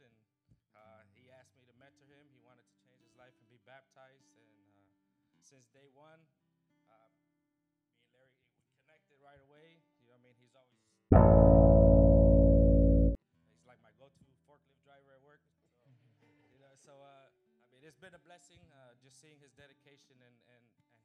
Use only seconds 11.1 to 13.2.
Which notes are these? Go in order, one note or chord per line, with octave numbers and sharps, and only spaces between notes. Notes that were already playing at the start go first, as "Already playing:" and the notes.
A1 F#2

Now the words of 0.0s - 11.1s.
and uh, he asked me to mentor him. He wanted to change his life and be baptized. And uh, since day one, we connected right away. You know, I mean, he's always